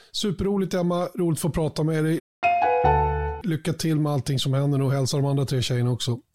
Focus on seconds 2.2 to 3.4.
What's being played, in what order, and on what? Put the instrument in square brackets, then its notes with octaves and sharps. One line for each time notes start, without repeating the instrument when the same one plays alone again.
[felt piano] F5 D#7
B4 F#5 G#5
[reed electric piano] D2 [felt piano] A4 F#5 A5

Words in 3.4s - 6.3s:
Lycka till med allting som händer och hälsa de andra tre tjejerna också.